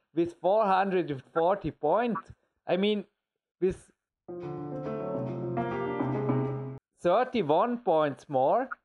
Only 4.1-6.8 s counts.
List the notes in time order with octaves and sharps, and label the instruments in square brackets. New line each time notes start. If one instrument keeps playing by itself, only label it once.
[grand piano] F3
D3
D3
C4
A3
F#3
C3
F3
F3
A#3
G4
D4
C3
G#3
C3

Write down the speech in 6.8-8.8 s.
31 points more,